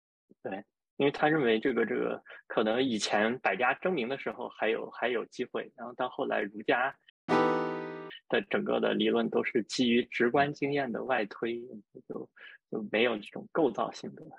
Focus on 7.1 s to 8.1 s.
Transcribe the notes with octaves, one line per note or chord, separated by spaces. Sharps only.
E3 B3 D#4 G4 A4 B4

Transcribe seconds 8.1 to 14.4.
的整个的理论都是基于直观经验的外推，就就没有这种构造性的